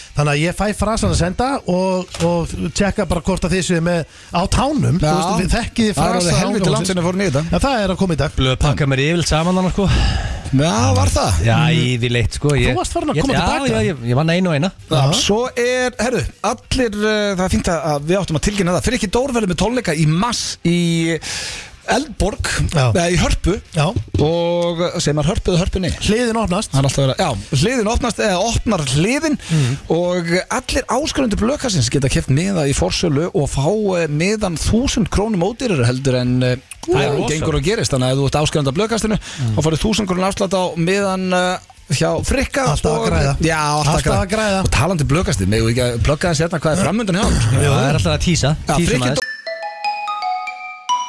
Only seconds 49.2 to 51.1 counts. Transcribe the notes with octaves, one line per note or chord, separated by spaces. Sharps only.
A6
E5
G#5
G#5
D#6
F#5
D7
B5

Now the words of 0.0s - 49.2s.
þannig að ég fæ frasan að senda og, og tjekka bara hvort að þið séu með á tánum, þú veist, við þekkið þið það er frasa alveg helviti langt sinni fórum í þetta. Já, það er að koma í dag. Blöð pakka mér yfirlt saman hann sko. Já, var það? Já, yfirleitt sko ég, Þú varst farin að koma til baka. Já, já, ég, ég vann einu og eina Já, svo er, herru, allir, uh, það er fínt að að við áttum að tilkynna það Fyrir ekki Dór verður með tónleika í mass í Eldborg, eða í Hörpu. Já, Og sem er Hörpu eða Hörpunni? Hliðin opnast. Er verið, já, hliðin opnast eða opnar hliðin. Mhm. og allir áskrundur blökasins geta keft miða í forsölu og fá eh, miðan þúsund krónum ódýrar heldur en uh, Það er gengur og gerist. Þannig að ef þú ert áskrundur blökastinu Mhm. þá farið þúsund krónum afslátt á miðan uh, hjá frikka Alltaf að græða. Já, alltaf, Alltaf að græða. Og talandi blökasti, með ekki að plugga þessi hérna hvað er framöndan hjá hann Já, Það er alltaf að tísa Já, tísum Frikki aðeins.